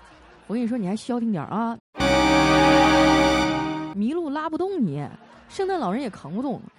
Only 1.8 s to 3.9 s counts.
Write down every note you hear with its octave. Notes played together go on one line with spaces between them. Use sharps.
C2 D#3 C#4 D#4 G4 F#5 D6